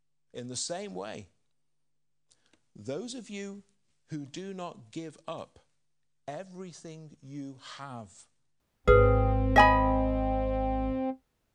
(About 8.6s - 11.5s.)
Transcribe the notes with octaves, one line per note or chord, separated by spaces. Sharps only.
G#1 C4 G#4 B4
D#5 G#5 B5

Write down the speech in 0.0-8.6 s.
In the same way, those of you who do not give up everything you have